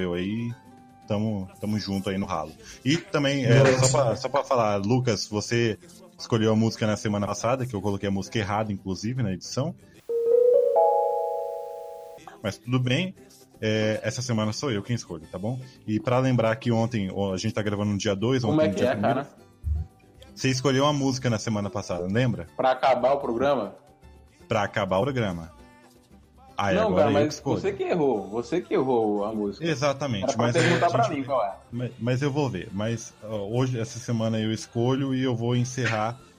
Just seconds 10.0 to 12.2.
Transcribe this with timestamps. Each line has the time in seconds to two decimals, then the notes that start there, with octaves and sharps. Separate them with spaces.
10.09 A#4
10.26 A#4
10.31 B4
10.54 C#5
10.76 E5 G#5